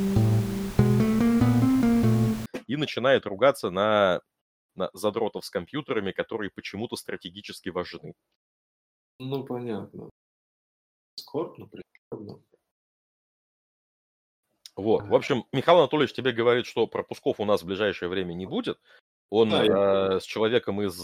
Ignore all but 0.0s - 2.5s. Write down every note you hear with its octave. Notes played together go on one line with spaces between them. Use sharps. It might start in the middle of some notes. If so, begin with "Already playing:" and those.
Already playing: G3
A2
B2 G#3
A3
A#3
A#2 B3
C4
A#3
A#2 A3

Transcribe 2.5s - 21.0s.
И начинает ругаться на на задротов с компьютерами, которые почему-то стратегически важны. Ну, понятно. Скорбно, прискорбно. Вот. В общем, Михаил Анатольевич тебе говорит, что пропусков у нас в ближайшее время не будет. Он да, э, я... с человеком из